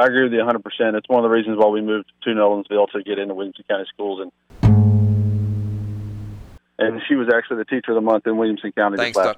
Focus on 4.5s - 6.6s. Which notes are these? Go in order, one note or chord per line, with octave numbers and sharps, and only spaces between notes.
G#2 A3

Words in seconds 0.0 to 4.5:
I agree with you 100. percent It's one of the reasons why we moved to Nolensville to get into Williamson County schools, and